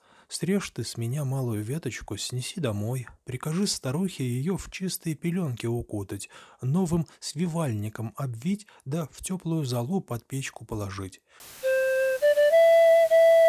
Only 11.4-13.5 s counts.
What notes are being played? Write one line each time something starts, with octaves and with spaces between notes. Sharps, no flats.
C5
D5
D5
E5
E5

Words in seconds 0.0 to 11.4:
Срежь ты с меня малую веточку, снеси домой, прикажи старухе ее в чистые пеленки укутать, новым свивальником обвить, да в теплую залу под печку положить.